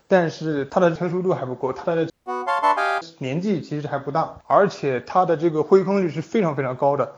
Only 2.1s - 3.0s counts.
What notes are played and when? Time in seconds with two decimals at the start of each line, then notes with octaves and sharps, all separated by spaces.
2.27 B3 F#4
2.47 C#5 F5 A5 C6
2.63 D4 B4 E5 A5 C6 C#6
2.77 G4 D#5 F5 G5 G#5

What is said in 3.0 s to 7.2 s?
年纪其实还不大，而且他的这个挥空率是非常非常高的。